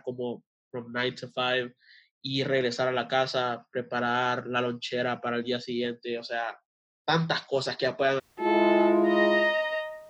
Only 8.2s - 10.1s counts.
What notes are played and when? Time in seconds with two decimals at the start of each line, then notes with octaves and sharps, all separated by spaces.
8.40 G#3 E4 F4 A4
9.08 D#5 A#5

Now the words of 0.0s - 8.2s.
como from 9 to 5 y regresar a la casa, preparar la lonchera para el día siguiente, o sea, tantas cosas que ya puedan